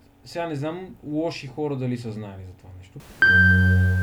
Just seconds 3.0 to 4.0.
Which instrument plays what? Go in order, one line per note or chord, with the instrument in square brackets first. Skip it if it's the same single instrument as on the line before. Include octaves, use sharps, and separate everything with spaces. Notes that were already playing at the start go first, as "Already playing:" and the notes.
[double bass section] F#2 [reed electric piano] G6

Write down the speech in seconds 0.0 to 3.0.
сега не знам, лоши хора дали са знаели за това нещо.